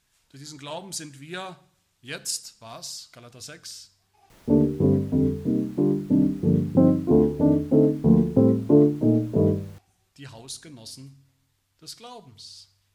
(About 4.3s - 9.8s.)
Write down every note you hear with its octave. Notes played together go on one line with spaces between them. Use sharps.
D#2 D3 A3 D4
G2 D3 A3 C4
F2 D3 G3
C3 G3 A#3 D#4
D3 G3 D4 F4
C2 C3 D#3 G3 D4
G2 D3 F3 A#3 D4
G2 D3 F3 C4 D#4
D2 D3 A3 C4 F4
F2 D#3 A3 D4
D3 A3 C4 D#4
D2 D3 F3 A#3 F4
A2 G3 C4
D3 A3 D4 F4
A#2 A3 D#4
G2 D#3 A3